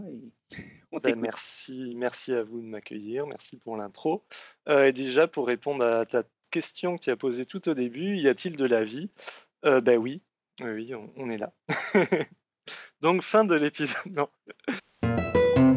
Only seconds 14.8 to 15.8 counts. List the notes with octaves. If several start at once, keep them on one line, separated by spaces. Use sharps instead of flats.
A#2
E5
B4
C3